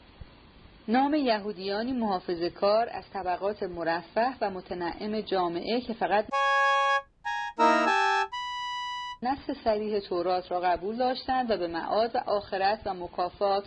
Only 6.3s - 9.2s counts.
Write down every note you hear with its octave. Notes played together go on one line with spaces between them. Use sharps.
C#5 G#5
G#5 A#5
A#3 D#4 E4 A#4 A#5 E6
G4 G#5 A5 E6
B5